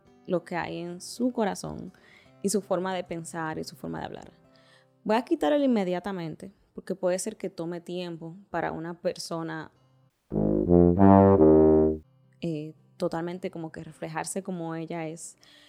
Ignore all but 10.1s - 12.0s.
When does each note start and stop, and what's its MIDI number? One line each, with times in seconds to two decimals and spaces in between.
10.32 10.62 32
10.67 10.90 41
10.97 11.33 43
11.37 11.92 39